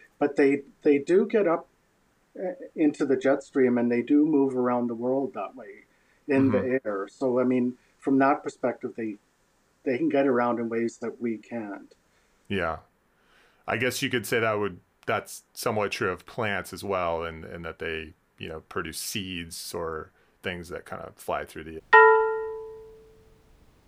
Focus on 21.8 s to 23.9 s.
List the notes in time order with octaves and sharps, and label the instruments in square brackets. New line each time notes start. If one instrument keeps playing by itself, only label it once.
[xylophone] A4 A5 B5 F6 A#6